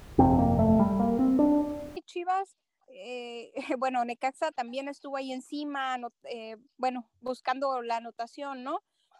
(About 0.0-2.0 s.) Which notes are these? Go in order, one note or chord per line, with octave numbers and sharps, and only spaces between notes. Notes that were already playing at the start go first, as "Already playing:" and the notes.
G1 F2 C3 C4
A#3
A3
G3
A#3
C4
D4